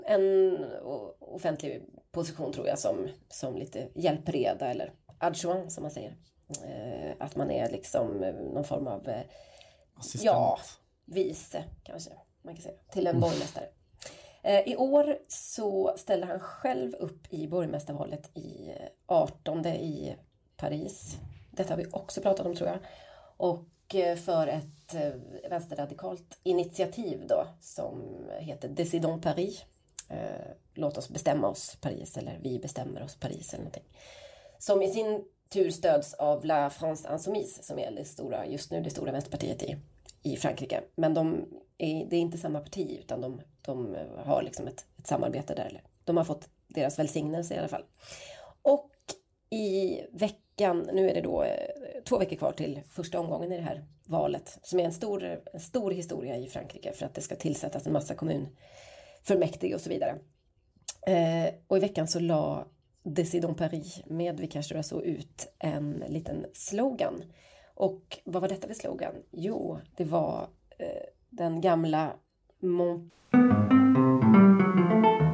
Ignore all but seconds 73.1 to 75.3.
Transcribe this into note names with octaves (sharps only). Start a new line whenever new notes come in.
B3
G#2
C4
C3
A2
G3
F#3
F3
A3
A4
D#2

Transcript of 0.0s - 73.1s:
en offentlig position tror jag som, som lite hjälpreda eller adjoint som man säger. Eh, att man är liksom eh, någon form av eh, Assistent. Ja, vice kanske man kan säga, till en mm. borgmästare. I år så ställer han själv upp i borgmästarvalet i 18 i Paris. Detta har vi också pratat om tror jag. Och Eh, för ett eh, vänsterradikalt initiativ då som heter Decidons Paris. Eh, låt oss bestämma oss Paris eller vi bestämmer oss Paris eller någonting. Som i sin tur stöds av La France Insoumise som är det stora, just nu det stora vänsterpartiet i, i Frankrike. Men de är, det är inte samma parti utan de, de har liksom ett, ett samarbete där. De har fått deras välsignelse i alla fall. Och i veckan, nu är det då eh, två veckor kvar till första omgången i det här valet som är en stor, en stor historia i Frankrike för att det ska tillsättas en massa kommunfullmäktige och så vidare. Eh, och i veckan så la Decidons Paris med Vikash Rasso ut en liten slogan. Och vad var detta för slogan? Jo, det var eh, den gamla Mon